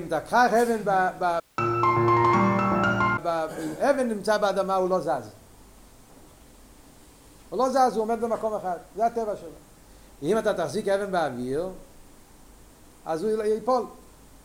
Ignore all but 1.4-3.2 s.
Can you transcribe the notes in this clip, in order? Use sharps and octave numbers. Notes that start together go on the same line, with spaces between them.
A#2 E6
C6
A#2
C6
A#5
C6
G3 C#6
E6
A#1
F6
C6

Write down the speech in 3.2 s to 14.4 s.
אבן נמצא באדמה הוא לא זז. הוא לא זז, הוא עומד במקום אחד, זה הטבע שלו. אם אתה תחזיק אבן באוויר, אז הוא ייפול.